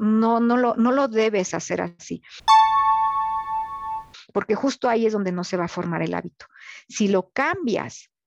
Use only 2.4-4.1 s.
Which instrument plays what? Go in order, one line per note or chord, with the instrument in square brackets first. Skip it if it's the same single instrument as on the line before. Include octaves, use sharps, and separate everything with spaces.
[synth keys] A5 C#6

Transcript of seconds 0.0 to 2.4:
No, no lo, no lo debes hacer así,